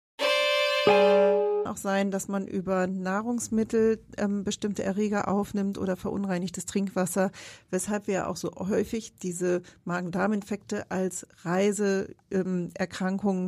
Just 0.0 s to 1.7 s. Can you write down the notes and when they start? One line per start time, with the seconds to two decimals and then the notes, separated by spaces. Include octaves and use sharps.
0.18 C5 D5
0.87 G3 G#4 G5 G#5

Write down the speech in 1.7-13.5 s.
auch sein, dass man über Nahrungsmittel ähm, bestimmte Erreger aufnimmt oder verunreinigtes Trinkwasser, weshalb wir auch so häufig diese Magen-Darm-Infekte als Reiseerkrankungen